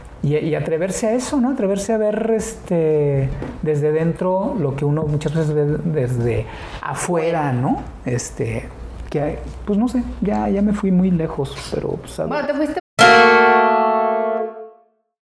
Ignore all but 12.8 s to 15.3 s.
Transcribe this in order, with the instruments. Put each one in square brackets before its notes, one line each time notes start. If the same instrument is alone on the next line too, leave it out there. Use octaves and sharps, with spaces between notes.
[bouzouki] A3 A#3 F#4